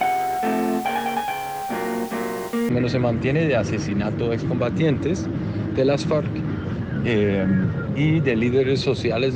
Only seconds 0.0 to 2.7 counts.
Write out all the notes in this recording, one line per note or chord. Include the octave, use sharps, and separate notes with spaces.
C#2 C3 F#5
C#2 C3 F3 A3
C#2 C#3 A#3 G5
G#5
G5
G#5
C#2 C#3 G5
C2 A#2 F#3 A#3
C2 A#2 F#3 A#3
A#3